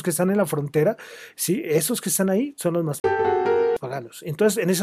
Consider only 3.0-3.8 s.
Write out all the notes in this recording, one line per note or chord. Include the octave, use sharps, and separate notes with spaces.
G4 A4
A4
F#4 G#4
G#4 A#4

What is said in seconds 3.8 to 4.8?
paganos. Entonces, en ese